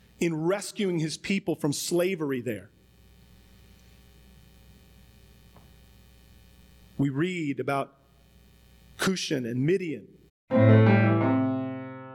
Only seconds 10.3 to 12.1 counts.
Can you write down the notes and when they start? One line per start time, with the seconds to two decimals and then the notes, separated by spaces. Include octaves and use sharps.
10.51 A2 C4
10.69 A3
10.86 G3
11.04 E3
11.21 C3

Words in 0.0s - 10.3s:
in rescuing his people from slavery there. We read about Cushan and Midian.